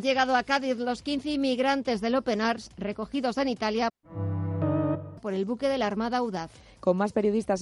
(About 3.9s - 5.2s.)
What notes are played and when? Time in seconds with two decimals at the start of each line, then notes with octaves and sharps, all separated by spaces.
4.07 G2 E3
4.62 D3 D#4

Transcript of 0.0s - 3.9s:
llegado a Cádiz los 15 inmigrantes del Open Arms recogidos en Italia